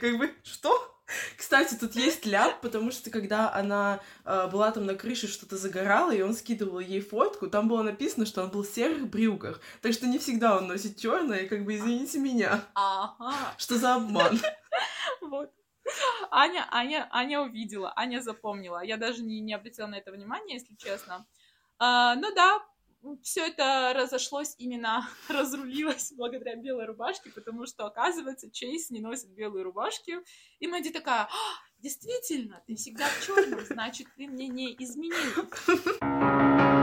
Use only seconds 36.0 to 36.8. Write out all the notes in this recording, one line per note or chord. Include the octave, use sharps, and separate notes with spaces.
C#2
C#3 G3 C#4
C#2
C#3 G3 C#4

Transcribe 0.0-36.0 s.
Как бы, что? Кстати, тут есть ляп, потому что когда она э, была там на крыше, что-то загорала, и он скидывал ей фотку, там было написано, что он был в серых брюках. Так что не всегда он носит черное, как бы извините меня. Ага. Что за обман? Вот. Аня, Аня, Аня увидела, Аня запомнила. Я даже не, не обратила на это внимание, если честно. А, ну да, все это разошлось именно, разрулилось благодаря белой рубашке, потому что, оказывается, Чейз не носит белые рубашки. И Мэдди такая, а, действительно, ты всегда в черном, значит, ты мне не изменил.